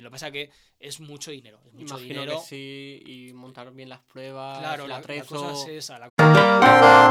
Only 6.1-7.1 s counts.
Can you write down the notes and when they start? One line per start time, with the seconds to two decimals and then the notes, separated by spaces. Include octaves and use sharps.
6.19 D#3 A#3 A#4
6.35 G3 B5
6.62 A#2 D3 C4 F#5 G5 C6
6.82 A#3 D4 C6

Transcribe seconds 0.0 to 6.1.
Lo que pasa es que es mucho dinero. Es mucho Imagino dinero. que sí, y montar bien las pruebas, Claro, el la, la cosa es esa, la